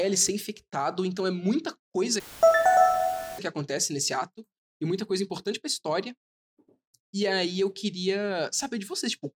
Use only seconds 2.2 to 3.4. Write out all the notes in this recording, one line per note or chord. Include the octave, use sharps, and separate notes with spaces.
E5
A6
F#5
E5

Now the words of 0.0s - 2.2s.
ela e ser infectado. Então é muita coisa